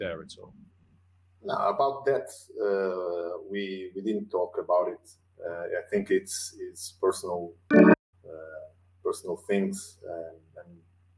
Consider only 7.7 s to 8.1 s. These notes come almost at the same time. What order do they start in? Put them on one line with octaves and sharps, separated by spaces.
D4 A3 F#3 D#4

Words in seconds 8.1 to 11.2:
uh, personal things, and, and